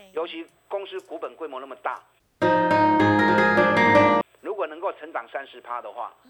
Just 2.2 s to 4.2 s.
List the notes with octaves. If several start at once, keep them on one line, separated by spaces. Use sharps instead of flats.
F3 D#4
G#2 D#4
G#2 G#4
A#4
F3
G#4
F3 D4
A#3
G#2
D4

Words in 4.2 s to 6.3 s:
如果能够成长三十趴的话，